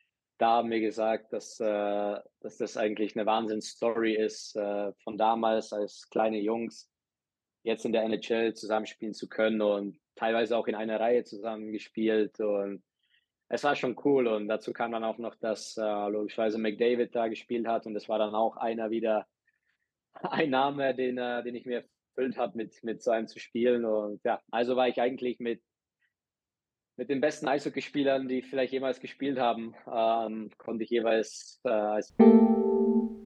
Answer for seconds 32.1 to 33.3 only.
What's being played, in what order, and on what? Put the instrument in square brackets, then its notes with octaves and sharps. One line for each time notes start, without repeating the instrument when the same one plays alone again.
[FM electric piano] A3 A#3 G4 A4